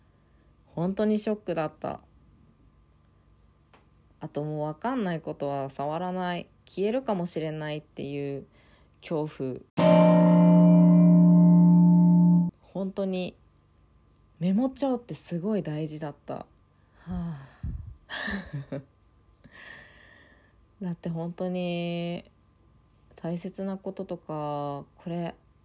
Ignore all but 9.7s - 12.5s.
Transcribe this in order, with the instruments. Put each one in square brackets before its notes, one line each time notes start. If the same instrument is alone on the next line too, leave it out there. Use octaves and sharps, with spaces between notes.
[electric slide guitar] F3 C4 D4 C5 D5 D#5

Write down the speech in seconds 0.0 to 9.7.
本当にショックだった。あともう分かんないことは触らない。消えるかもしれないっていう恐怖。